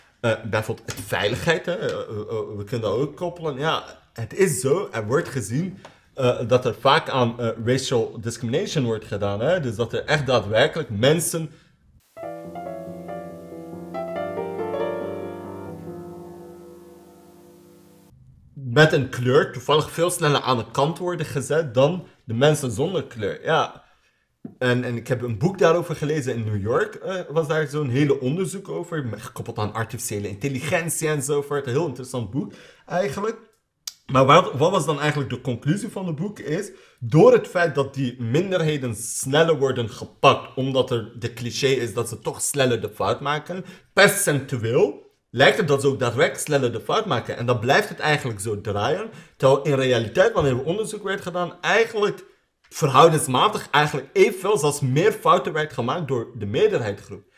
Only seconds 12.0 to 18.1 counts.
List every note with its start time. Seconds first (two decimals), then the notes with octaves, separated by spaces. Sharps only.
12.17 E5
12.23 E3 D5 F5
12.45 F2
12.55 F5
12.66 E3 C#5 E5
12.87 F2
13.08 E3 D5 F5
13.30 F2
13.52 E3
13.73 F2
13.94 F3 E5 G5
14.08 E5
14.16 G2 D5 F5
14.37 F3 G4 A#4
14.58 G2 F4 A4
14.73 C#5
14.80 F3 A#4 D5
15.01 G2
15.23 F3
15.44 G2
15.66 E2
15.87 F3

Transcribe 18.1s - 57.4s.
met een kleur toevallig veel sneller aan de kant worden gezet dan de mensen zonder kleur. Ja. En, en ik heb een boek daarover gelezen in New York. eh, was daar zo'n hele onderzoek over, gekoppeld aan artificiële intelligentie enzovoort. Een heel interessant boek eigenlijk. Maar wat, wat was dan eigenlijk de conclusie van het boek? Is door het feit dat die minderheden sneller worden gepakt, omdat er de cliché is dat ze toch sneller de fout maken, percentueel lijkt het dat ze ook daadwerkelijk sneller de fout maken. En dan blijft het eigenlijk zo draaien. Terwijl in realiteit, wanneer er onderzoek werd gedaan, eigenlijk verhoudensmatig eigenlijk evenveel, zelfs meer fouten werd gemaakt door de meerderheidsgroep.